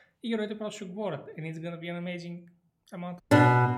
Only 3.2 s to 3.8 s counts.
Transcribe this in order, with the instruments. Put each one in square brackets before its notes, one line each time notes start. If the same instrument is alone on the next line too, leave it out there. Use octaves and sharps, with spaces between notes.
[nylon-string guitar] B2 D4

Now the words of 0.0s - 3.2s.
И героите просто ще говорят. And it's gonna be an amazing amount